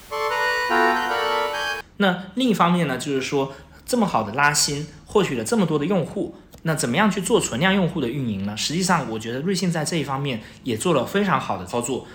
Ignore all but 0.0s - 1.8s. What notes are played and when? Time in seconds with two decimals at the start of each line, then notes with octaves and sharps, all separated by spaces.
0.12 A4 D5 C6 C#6
0.30 B4 A#5 F#6
0.70 B3 F4 F#4 A4 G5 A#5
0.95 F#6 G6
1.10 A4 A#4 D5 B5 C#6
1.54 G#5 G6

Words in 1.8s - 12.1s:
那另一方面呢，就是说这么好的拉新，获取了这么多的用户，那怎么样去做存量用户的运营呢？实际上，我觉得瑞幸在这一方面也做了非常好的操作。